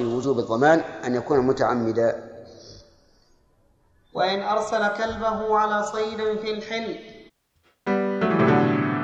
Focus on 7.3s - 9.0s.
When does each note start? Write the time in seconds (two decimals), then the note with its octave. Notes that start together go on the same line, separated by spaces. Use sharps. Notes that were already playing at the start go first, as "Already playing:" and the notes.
7.86 G3 B3
8.21 F#3 A3
8.30 E3 G3
8.39 A2 C3
8.47 B2 D3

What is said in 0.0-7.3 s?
وجوب الضمان أن يكون متعمدا. وإن أرسل كلبه على صيد في الحل